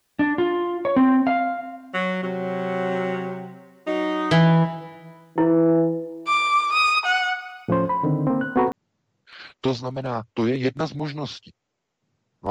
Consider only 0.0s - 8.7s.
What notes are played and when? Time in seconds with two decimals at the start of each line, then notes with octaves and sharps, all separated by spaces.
0.19 D4
0.38 F4
0.85 C#5
0.96 C4
1.27 F5
1.94 F#3
2.22 C3 F#3
3.87 F#3 D#4
4.31 E3
5.38 E3 E4
6.28 D6
6.73 D#6
7.06 F#5
7.68 A2 F3 C#4 C5
7.89 B5
8.03 D3 D#3 C4
8.27 A#3 C4
8.41 F#6
8.56 B3 C4 F#4 A4 B4 A#5